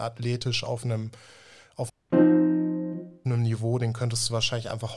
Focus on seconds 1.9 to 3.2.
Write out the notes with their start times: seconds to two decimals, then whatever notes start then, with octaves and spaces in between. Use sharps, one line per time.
2.12 F3 C4 D#4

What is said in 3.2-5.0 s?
einem Niveau, den könntest du wahrscheinlich einfach